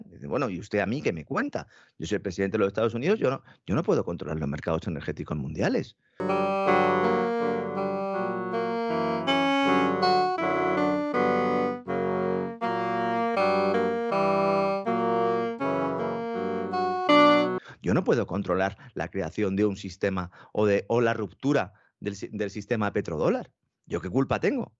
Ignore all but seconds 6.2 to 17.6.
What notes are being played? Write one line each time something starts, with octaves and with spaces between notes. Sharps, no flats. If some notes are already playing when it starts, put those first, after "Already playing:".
Already playing: G2 D3 F#3
G3
G2 D3 F#3
A#3
G2 D3 F#3
G3
A#2 F#3
A#3
F#2 E3
C#4
G2 D3 F#3
F#4
F#2 D3 F#3 E4
D4
G2 D3 F#3 B3
F#2 C#3 F#3 A#3
A#2 F#3 A#3
G2 F#3 G3
A#3
G2 E3 G3
A#2 F#3 A#3
F#2 C#3 E3 C#4
A#3
G2 F#3
F#4
B2 F#3 D4